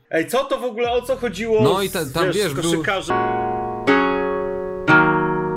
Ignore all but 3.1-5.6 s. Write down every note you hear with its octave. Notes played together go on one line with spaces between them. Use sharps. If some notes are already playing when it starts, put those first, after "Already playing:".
Already playing: A#2 G#3 C#4 F#4
F#3 C#4 G#4
D#3 F#3 A#3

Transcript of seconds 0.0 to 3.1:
Ej, co to w ogóle, o co chodziło No i ta- tam, wiesz, wiesz, był-